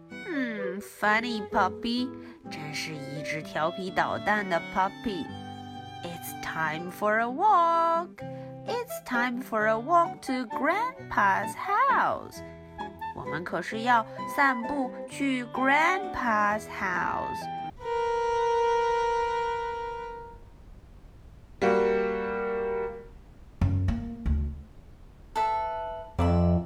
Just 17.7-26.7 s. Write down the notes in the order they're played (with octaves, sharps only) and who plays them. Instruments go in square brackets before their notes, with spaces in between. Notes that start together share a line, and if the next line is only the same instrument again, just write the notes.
[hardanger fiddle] A#4 B4
[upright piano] G3 A#3 F#4
[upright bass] F#2
A#3
D2
[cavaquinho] A4 B4 E5
[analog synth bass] F2 [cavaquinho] D5 E5 B5